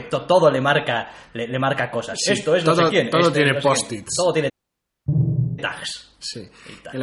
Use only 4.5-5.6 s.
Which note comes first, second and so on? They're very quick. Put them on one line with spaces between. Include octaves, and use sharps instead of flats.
D3 E3 B2